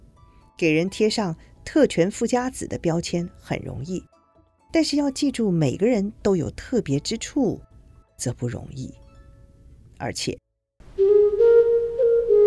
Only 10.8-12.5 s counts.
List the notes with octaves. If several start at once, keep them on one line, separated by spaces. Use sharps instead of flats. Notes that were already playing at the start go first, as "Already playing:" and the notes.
G4
G#4
A#4
C5
A#4
G#4